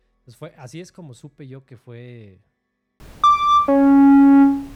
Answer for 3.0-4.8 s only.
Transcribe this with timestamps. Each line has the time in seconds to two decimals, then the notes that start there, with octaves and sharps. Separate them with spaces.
3.24 D6
3.68 C#4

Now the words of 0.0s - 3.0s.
Entonces fue, así es como supe yo que fue,